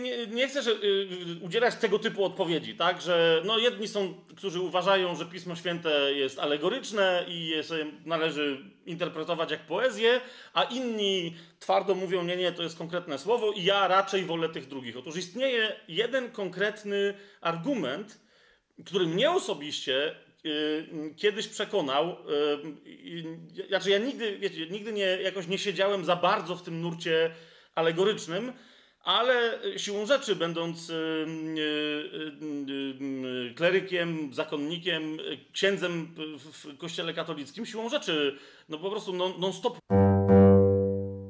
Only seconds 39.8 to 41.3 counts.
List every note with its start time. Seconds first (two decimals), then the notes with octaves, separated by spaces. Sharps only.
39.91 G2
40.29 G2